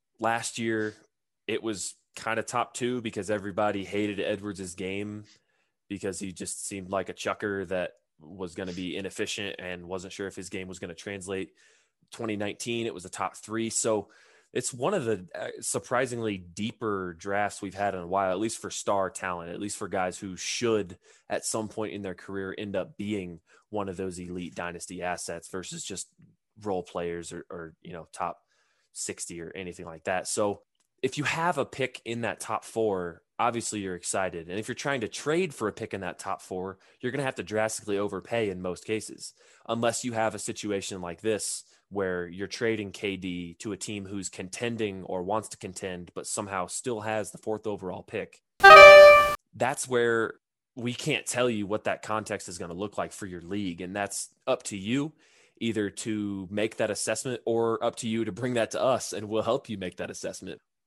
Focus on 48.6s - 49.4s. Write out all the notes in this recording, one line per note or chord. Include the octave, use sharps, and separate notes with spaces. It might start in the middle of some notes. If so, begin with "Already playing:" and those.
G4
D#5
D5